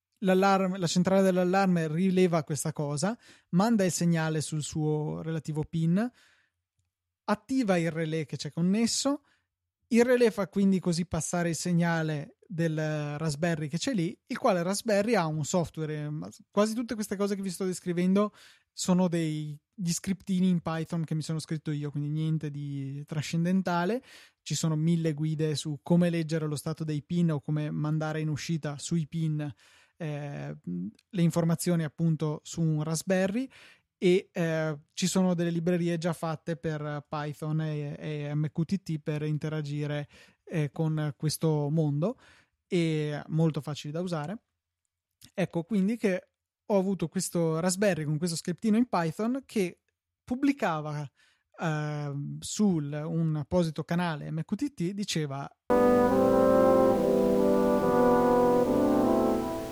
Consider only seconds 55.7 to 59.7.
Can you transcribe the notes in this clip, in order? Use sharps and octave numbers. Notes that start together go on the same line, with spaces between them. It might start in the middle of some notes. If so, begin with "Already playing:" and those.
Already playing: A2 G3 B3 D4
A2 G3 C4
F4
E3 G3 B3 E4
D4
C3 F3 B3
B2 A3 C4 D4
E4